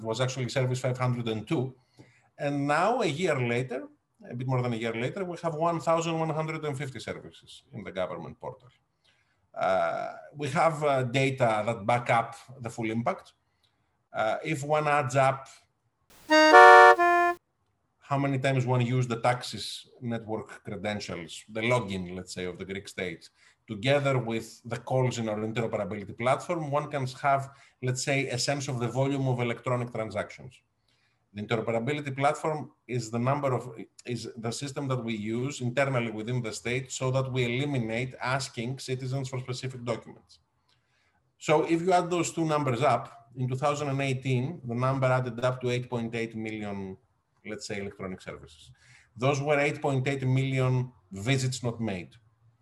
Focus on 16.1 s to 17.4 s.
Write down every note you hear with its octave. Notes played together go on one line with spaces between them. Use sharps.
D#4 A#5
F#4 A#4 D5
F4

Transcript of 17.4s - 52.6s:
how many times one used the taxes network credentials, the login, let's say, of the Greek state, together with the calls in our interoperability platform, one can have, let's say, a sense of the volume of electronic transactions. The interoperability platform is the number of is the system that we use internally within the state so that we eliminate asking citizens for specific documents. So if you add those two numbers up, in 2018, the number added up to 8.8 million, let's say, electronic services. Those were 8.8 million visits not made.